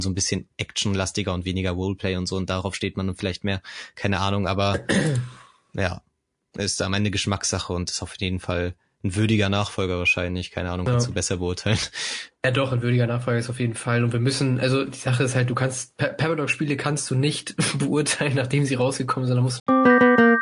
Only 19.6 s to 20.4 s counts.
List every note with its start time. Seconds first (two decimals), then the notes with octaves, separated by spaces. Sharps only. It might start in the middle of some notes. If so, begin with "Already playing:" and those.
19.68 C4 D6
19.85 B3 G6 A#6
20.01 B3 D6
20.18 A#3 G6 A#6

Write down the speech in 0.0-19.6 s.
so ein bisschen actionlastiger und weniger Roleplay und so. Und darauf steht man dann vielleicht mehr. Keine Ahnung, aber ja, ist am Ende Geschmackssache und ist auf jeden Fall ein würdiger Nachfolger wahrscheinlich. Keine Ahnung, kannst ja. du besser beurteilen. Ja, doch, ein würdiger Nachfolger ist auf jeden Fall. Und wir müssen, also die Sache ist halt, du kannst, Paradox-Spiele kannst du nicht beurteilen, nachdem sie rausgekommen sind, dann musst